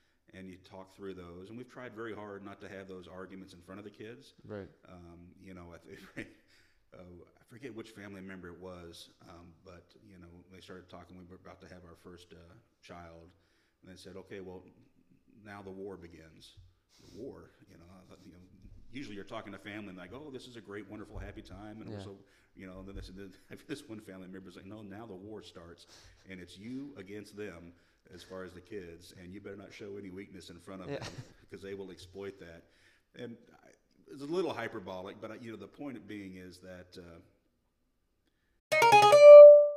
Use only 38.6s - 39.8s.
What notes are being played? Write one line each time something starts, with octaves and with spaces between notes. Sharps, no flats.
D#4
A#4
G#4
G#4
D5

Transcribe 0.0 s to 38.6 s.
And you talk through those. And we've tried very hard not to have those arguments in front of the kids. right. Um, you know, I, th- uh, I forget which family member it was, um, but you know, they started talking. We were about to have our first uh, child, and they said, "Okay, well, now the war begins." The war, you know, you know. Usually, you're talking to family and like, "Oh, this is a great, wonderful, happy time," and Yeah. also, you know, and then this, then this one family member is like, "No, now the war starts, and it's you against them." As far as the kids, and you better not show any weakness in front of Yeah. them because they will exploit that. And I, it's a little hyperbolic, but uh, you know the point of being is that uh,